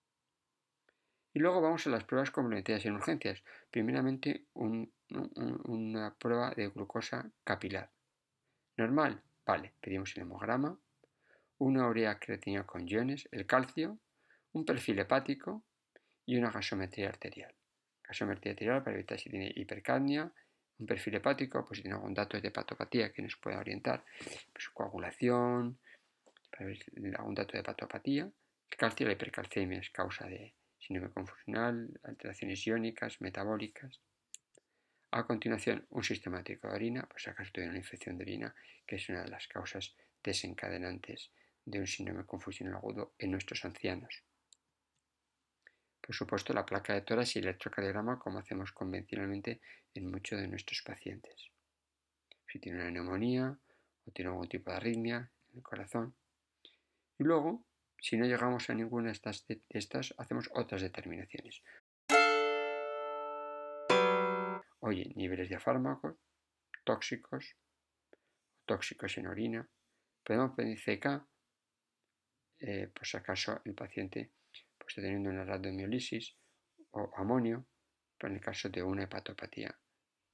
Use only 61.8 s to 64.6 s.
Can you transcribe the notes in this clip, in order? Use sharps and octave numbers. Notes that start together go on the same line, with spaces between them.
D4 A4 F5
F#3 G3 B4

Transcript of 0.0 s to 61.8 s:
Y luego vamos a las pruebas complementarias en urgencias. Primeramente, una prueba de glucosa capilar. Normal, vale, pedimos el hemograma, una urea creatinina con iones, el calcio, un perfil hepático y una gasometría arterial. Gasometría arterial para evitar si tiene hipercadmia, un perfil hepático, pues si tiene algún dato de hepatopatía que nos pueda orientar, pues coagulación, algún dato de hepatopatía. Calcio, la hipercalcemia es causa de síndrome confusional, alteraciones iónicas, metabólicas. A continuación, un sistemático de orina, pues acaso tuviera una infección de orina, que es una de las causas desencadenantes de un síndrome confusional agudo en nuestros ancianos. Por supuesto, la placa de tórax y el electrocardiograma, como hacemos convencionalmente en muchos de nuestros pacientes. Si tiene una neumonía o tiene algún tipo de arritmia en el corazón. Y luego, si no llegamos a ninguna de estas, de estas hacemos otras determinaciones.